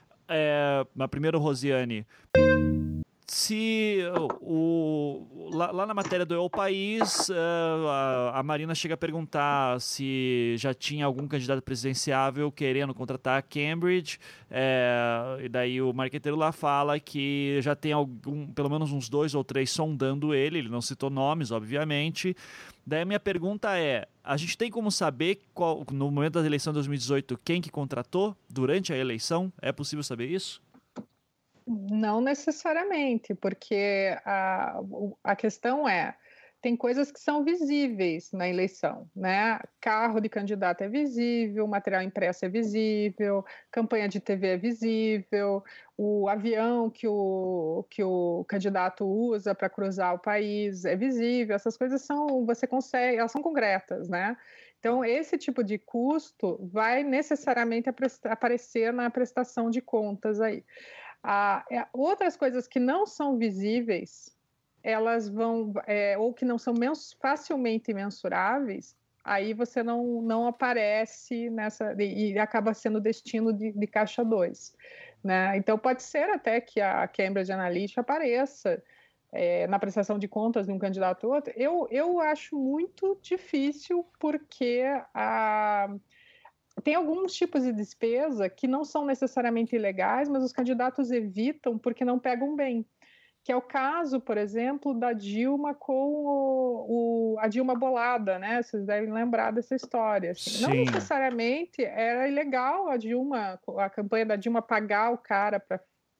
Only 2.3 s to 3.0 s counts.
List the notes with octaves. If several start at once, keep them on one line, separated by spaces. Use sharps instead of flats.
F2 D#3 A#3 D#4 C5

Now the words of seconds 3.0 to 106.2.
se o, lá, lá, na matéria do El País, uh, a, a, Marina chega a perguntar se já tinha algum candidato presidenciável querendo contratar a Cambridge, é, e daí o marqueteiro lá fala que já tem algum, pelo menos uns dois ou três sondando ele, ele não citou nomes, obviamente, Daí a minha pergunta é: a gente tem como saber qual, no momento da eleição de 2018 quem que contratou durante a eleição? É possível saber isso? Não necessariamente, porque a, a questão é tem coisas que são visíveis na eleição, né? Carro de candidato é visível, material impresso é visível, campanha de TV é visível, o avião que o, que o candidato usa para cruzar o país é visível, essas coisas são, você consegue, elas são concretas, né? Então, esse tipo de custo vai necessariamente aparecer na prestação de contas aí. É, outras coisas que não são visíveis, elas vão, é, ou que não são mens facilmente mensuráveis, aí você não, não aparece nessa, e acaba sendo destino de, de caixa 2. Né? Então, pode ser até que a Cambridge Analytica apareça é, na prestação de contas de um candidato ou outro. Eu, eu acho muito difícil, porque a tem alguns tipos de despesa que não são necessariamente ilegais, mas os candidatos evitam porque não pegam bem. Que é o caso, por exemplo, da Dilma com o, o, a Dilma Bolada, né? Vocês devem lembrar dessa história. Assim. Não necessariamente era ilegal a Dilma, a campanha da Dilma pagar o cara para